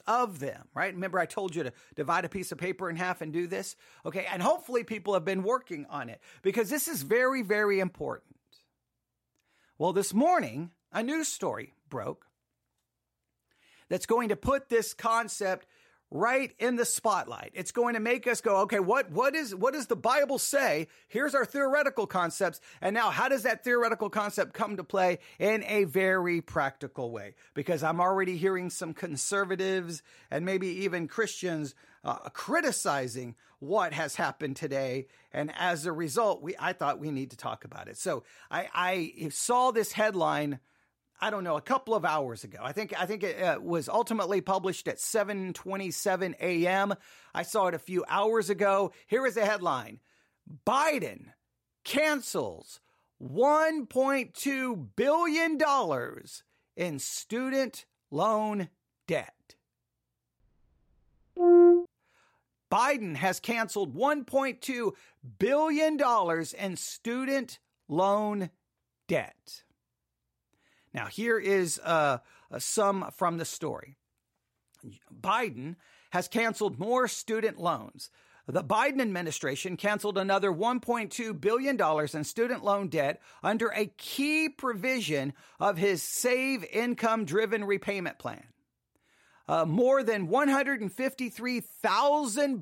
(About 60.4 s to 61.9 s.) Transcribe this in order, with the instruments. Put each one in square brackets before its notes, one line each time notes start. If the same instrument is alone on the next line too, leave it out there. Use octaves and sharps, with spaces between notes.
[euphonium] F4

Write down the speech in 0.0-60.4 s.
of them, right? Remember I told you to divide a piece of paper in half and do this? Okay. And hopefully people have been working on it because this is very, very important. Well, this morning, a news story broke that's going to put this concept right in the spotlight. It's going to make us go, okay, what, what is, what does the Bible say? Here's our theoretical concepts. And now how does that theoretical concept come to play in a very practical way? Because I'm already hearing some conservatives and maybe even Christians uh, criticizing what has happened today. And as a result, we, I thought we need to talk about it. So I, I saw this headline I don't know, a couple of hours ago. I think, I think it uh, was ultimately published at 727 a.m. I saw it a few hours ago. Here is the headline. Biden cancels $1.2 billion in student loan debt.